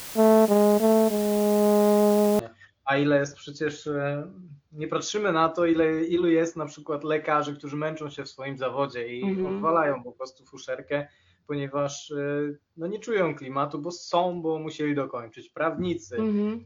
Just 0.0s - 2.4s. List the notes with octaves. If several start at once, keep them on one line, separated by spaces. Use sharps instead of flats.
A3
G#3
A3
G#3